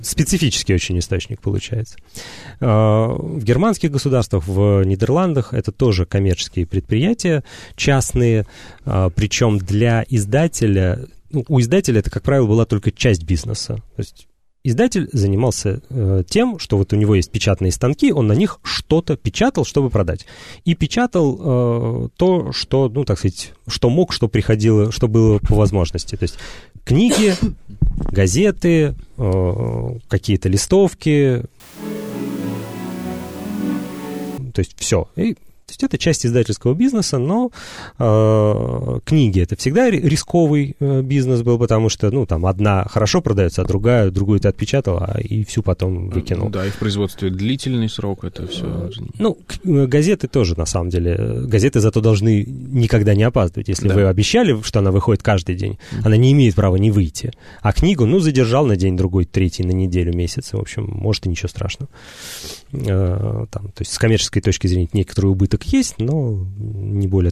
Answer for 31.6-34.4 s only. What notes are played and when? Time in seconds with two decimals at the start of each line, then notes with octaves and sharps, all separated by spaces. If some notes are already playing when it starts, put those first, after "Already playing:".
31.72 E3 G#3 D4 A4 C#5
32.02 B2 F#3 C#4 E4 G#4
32.33 A2 F#3 C#4 E4 B4
32.64 B2 F#3 B3 E4
32.95 E2 B2 F#3 B3
33.26 G#3 D4 F#4
33.56 C#3 F#3 B3 D4 F#4
33.87 F#3 C#4 F#4 A4